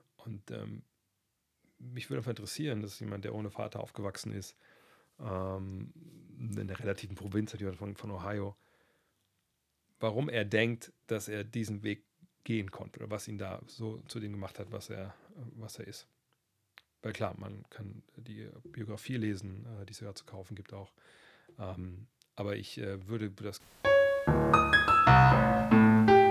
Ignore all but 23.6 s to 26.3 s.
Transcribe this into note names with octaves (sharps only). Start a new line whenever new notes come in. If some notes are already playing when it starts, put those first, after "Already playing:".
C#5
D1
D#6
G#6
E6
C2
A1
A2
G4